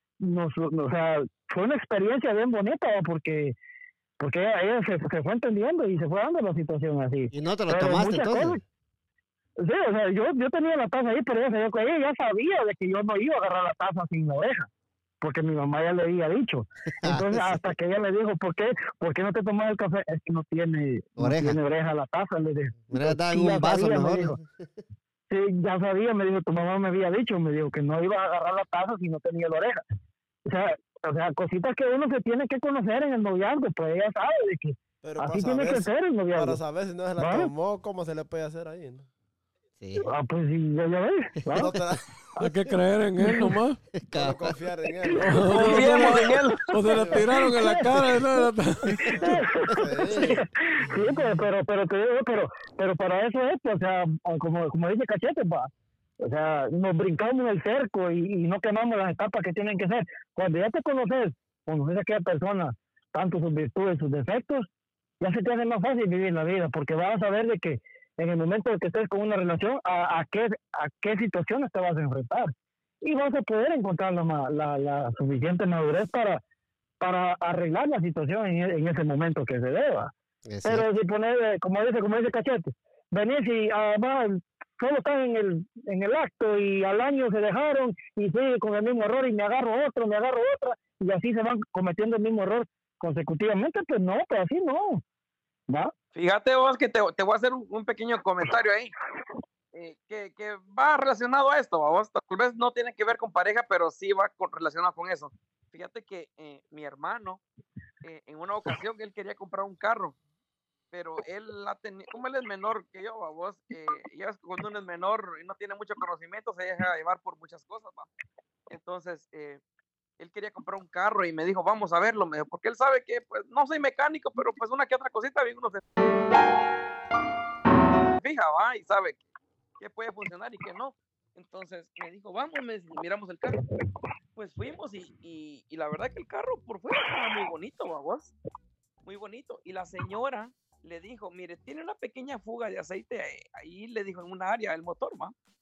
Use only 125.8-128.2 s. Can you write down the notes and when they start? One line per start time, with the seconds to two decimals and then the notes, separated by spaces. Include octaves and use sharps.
125.97 G3 A3
126.31 F#4 A#4 F5 G5 G#5
127.11 F5 D6
127.65 E2 A2 C3 F#3
127.93 F#4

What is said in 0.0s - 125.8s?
nos, o sea, fue una experiencia bien bonita, porque porque ella, se, se fue entendiendo y se fue dando la situación así. Y no te lo Pero tomaste entonces. cosas- Sí, o sea, yo, yo tenía la taza ahí, pero ella, se dio ella ya sabía de que yo no iba a agarrar la taza sin la oreja, porque mi mamá ya le había dicho. Entonces, hasta que ella le dijo, ¿por qué, ¿por qué no te tomas el café? Es que no tiene no Oreja. tiene oreja la taza, le dije. Mira, Sí, un vaso sabía, me mejor. dijo. Sí, ya sabía, me dijo, tu mamá me había dicho, me dijo que no iba a agarrar la taza si no tenía la oreja. O sea, o sea, cositas que uno se tiene que conocer en el noviazgo, pues ella sabe de que Pero así tiene que ser el noviazgo. para saber si no se la ¿Va? tomó, ¿cómo se le puede hacer ahí? no? Sí. Ah, pues sí, ya, ya ves. ¿va? No te da- Hay que creer en él nomás. no confiar en él. Confiemos en él. O se la tiraron en la cara. ¿no? Sí. Sí, pero, pero, pero, pero para eso es, pues, o sea, como, como dice Cachete, va. O sea, nos brincamos el cerco y, y no quemamos las etapas que tienen que ser. Cuando ya te conoces, conoces a aquella persona, tanto sus virtudes, sus defectos, ya se te hace más fácil vivir la vida, porque vas a saber de que en el momento de que estés con una relación, a, a qué, a qué situaciones te vas a enfrentar. Y vas a poder encontrar la, la, la suficiente madurez para, para arreglar la situación en, en ese momento que se deba. Es Pero si poner, eh, como dice, como dice Cachete, venís y además solo están en el, en el acto y al año se dejaron y sigue con el mismo error y me agarro otro, me agarro otra y así se van cometiendo el mismo error consecutivamente, pues no, pues así no. ¿Va? Fíjate vos que te, te voy a hacer un, pequeño comentario ahí. eh, que, que va relacionado a esto, vos tal vez no tiene que ver con pareja, pero sí va con- relacionado con eso. Fíjate que eh, mi hermano, eh, en una ocasión, él quería comprar un carro, pero él la tenía, como él es menor que yo, vos, eh, ya que cuando uno es menor y no tiene mucho conocimiento, se deja llevar por muchas cosas, va. Entonces, eh, él quería comprar un carro y me dijo, vamos a verlo, me dijo, porque él sabe que, pues, no soy mecánico, pero pues una que otra cosita, bien uno se